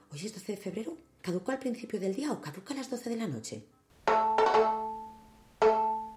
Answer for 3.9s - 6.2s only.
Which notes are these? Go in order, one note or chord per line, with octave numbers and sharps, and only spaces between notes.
A3 A4
A4
F#4
A3 A4
A3 A4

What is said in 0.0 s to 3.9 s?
¿Hoy es 12 de febrero? ¿Caduca al principio del día o caduca a las 12 de la noche?